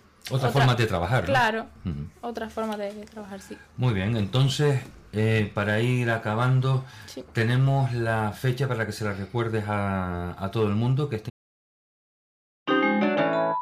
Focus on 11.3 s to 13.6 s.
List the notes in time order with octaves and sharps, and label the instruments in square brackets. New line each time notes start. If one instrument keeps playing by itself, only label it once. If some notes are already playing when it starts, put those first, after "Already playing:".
[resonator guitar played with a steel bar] F3 C4 [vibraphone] C#4 D#4 G4
[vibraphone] G#3
[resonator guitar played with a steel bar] F#3 D4 [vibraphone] D5
[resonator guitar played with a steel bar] A2 E3 C#4
[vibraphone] A5 B5